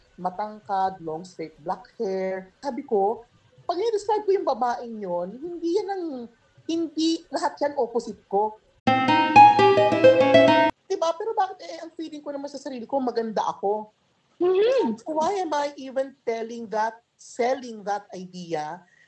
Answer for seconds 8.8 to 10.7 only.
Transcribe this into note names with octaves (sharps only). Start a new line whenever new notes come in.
C4
D#4
G#5
G4
D#5
E4
C5
C#4
E5
D#4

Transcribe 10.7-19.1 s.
Diba? Pero bakit eh, ang feeling ko naman sa sarili ko, maganda ako. So why am I even telling that, selling that idea